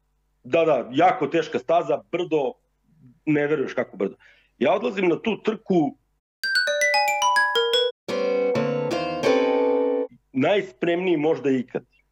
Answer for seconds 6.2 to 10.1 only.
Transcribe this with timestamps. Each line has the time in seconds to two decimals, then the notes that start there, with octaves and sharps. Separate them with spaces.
6.44 G6
6.55 F#6
6.67 D5
6.81 B6
6.94 G#5
7.08 D7
7.22 B5
7.36 G#6
7.55 A#4
7.73 B4
8.08 G3 B3 C#4 C5
8.55 D3 A#3 C4 B4 C#5
8.91 E2 D#3 C5 F5
9.23 C4 C#4 D#4 G4 A4 B4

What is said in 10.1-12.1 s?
najspremniji možda ikad.